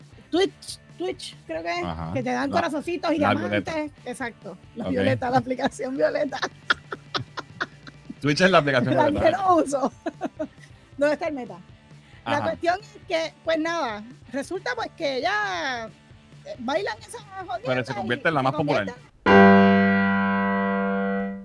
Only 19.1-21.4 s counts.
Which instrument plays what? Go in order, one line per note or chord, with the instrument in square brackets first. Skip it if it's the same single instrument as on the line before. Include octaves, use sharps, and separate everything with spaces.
[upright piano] G2 G4